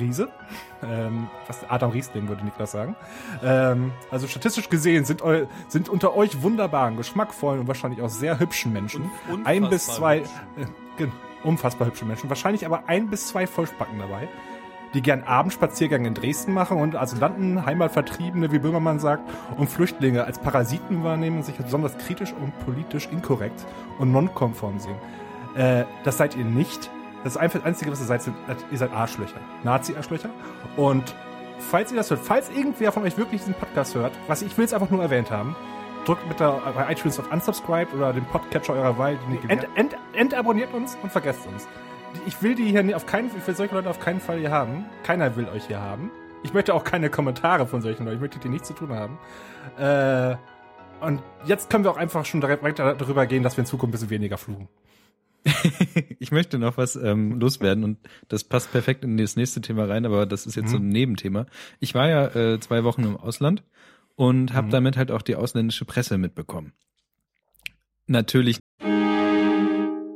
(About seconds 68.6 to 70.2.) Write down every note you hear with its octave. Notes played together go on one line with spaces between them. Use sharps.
G#3 D#4 G4 G#4